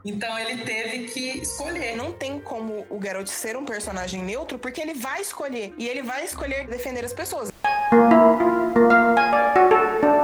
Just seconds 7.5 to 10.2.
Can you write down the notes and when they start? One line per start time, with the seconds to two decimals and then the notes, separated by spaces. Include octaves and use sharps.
7.64 G#5
7.92 A#3
8.11 E4
8.40 F4
8.76 A#3
8.90 F5
9.17 G#5
9.33 D5
9.56 F#4
9.71 A4
10.03 D4